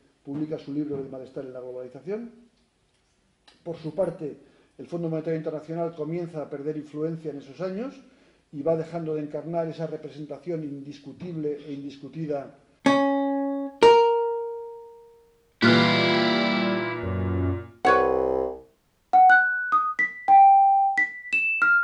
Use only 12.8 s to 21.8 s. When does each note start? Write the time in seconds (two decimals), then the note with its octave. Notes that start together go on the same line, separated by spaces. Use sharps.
12.86 C#4
13.83 A#4
15.62 A#2 E3 G3 E4 F4 F6 F#6
17.03 F#2
17.85 C2 B4 C#5 F#5
19.13 F#5
19.30 F#6
19.72 D#6
19.99 B6
20.28 G5
20.98 B6
21.33 E7
21.62 F6